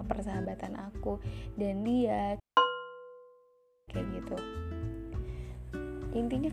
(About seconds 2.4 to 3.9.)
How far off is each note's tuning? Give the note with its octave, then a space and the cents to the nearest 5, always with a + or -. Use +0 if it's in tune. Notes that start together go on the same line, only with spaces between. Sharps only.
B4 +0 C6 +0